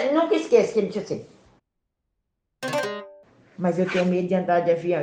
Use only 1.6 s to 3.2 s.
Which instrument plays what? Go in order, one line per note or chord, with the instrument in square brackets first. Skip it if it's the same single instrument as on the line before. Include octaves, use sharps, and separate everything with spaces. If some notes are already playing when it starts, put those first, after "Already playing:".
[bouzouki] C4
D#3
D4
C4
G#3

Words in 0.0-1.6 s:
nunca esquece que ele disse assim,